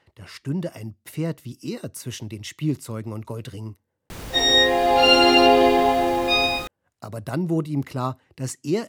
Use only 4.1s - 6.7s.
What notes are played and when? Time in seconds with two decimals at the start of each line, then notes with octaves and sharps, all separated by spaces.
4.34 C4 F4 G#4 A#6
4.99 F6
6.29 D#6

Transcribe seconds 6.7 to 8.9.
aber dann wurde ihm klar, dass er